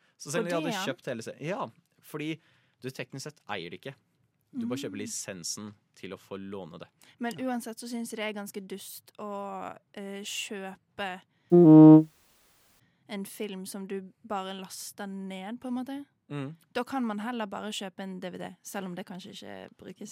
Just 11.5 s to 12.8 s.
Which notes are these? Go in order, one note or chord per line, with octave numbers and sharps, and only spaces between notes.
F3
D#3